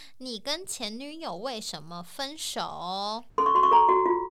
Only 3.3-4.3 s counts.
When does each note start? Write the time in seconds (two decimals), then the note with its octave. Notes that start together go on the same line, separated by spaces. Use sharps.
3.38 A4 C6
3.46 C#6
3.55 F#4 C6
3.63 C#6
3.71 A4 A#5
3.89 F#4
4.06 F4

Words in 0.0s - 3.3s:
你跟前女友为什么分手？